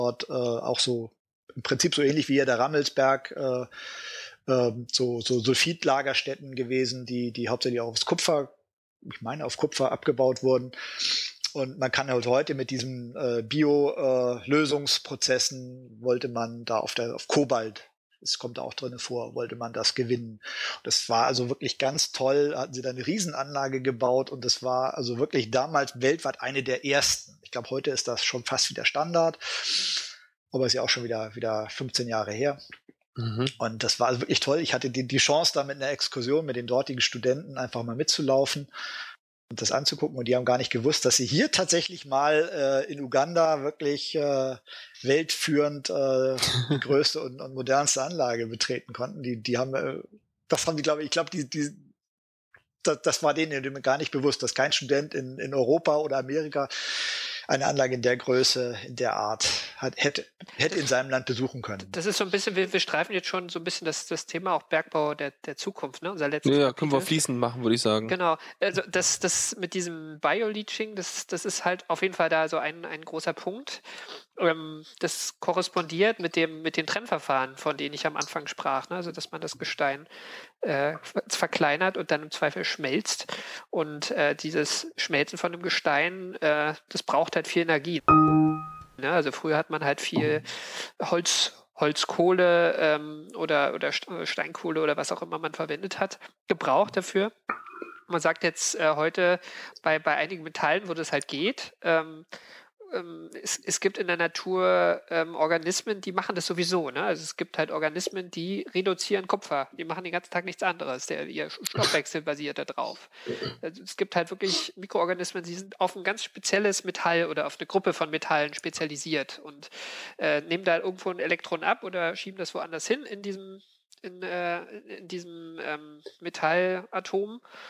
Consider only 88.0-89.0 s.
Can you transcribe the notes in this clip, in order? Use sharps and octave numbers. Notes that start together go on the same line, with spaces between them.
D#3 D#6
D#3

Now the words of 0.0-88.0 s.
dort äh, auch so im Prinzip so ähnlich wie hier der Rammelsberg, äh, äh, so, so Sulfidlagerstätten gewesen, die, die hauptsächlich auch aufs Kupfer, ich meine auf Kupfer abgebaut wurden. Und man kann halt heute mit diesen äh, Bio-Lösungsprozessen äh, wollte man da auf der auf Kobalt es kommt auch drinne vor, wollte man das gewinnen. Das war also wirklich ganz toll, hatten sie da eine Riesenanlage gebaut und das war also wirklich damals weltweit eine der ersten. Ich glaube, heute ist das schon fast wieder Standard, aber ist ja auch schon wieder, wieder 15 Jahre her. Mhm. Und das war also wirklich toll. Ich hatte die, die Chance, da mit einer Exkursion mit den dortigen Studenten einfach mal mitzulaufen und das anzugucken. Und die haben gar nicht gewusst, dass sie hier tatsächlich mal äh, in Uganda wirklich äh, weltführend äh, die größte und, und modernste Anlage betreten konnten. Die, die haben, äh, das haben die, glaube ich, ich glaube, die, die, das, das war denen gar nicht bewusst, dass kein Student in, in Europa oder Amerika eine Anlage in der Größe, in der Art hat, hätte, hätte in seinem Land besuchen können. Das ist so ein bisschen, wir, wir streifen jetzt schon so ein bisschen das, das Thema auch Bergbau der, der Zukunft, ne? Unser letztes ja, ja, können wir fließend machen, würde ich sagen. Genau. Also das, das mit diesem Bioleaching, das, das ist halt auf jeden Fall da so ein, ein großer Punkt. Ähm, das korrespondiert mit dem, mit den Trennverfahren, von denen ich am Anfang sprach, ne? Also dass man das Gestein äh, verkleinert und dann im Zweifel schmelzt. Und äh, dieses Schmelzen von dem Gestein, äh, das braucht halt viel Energie.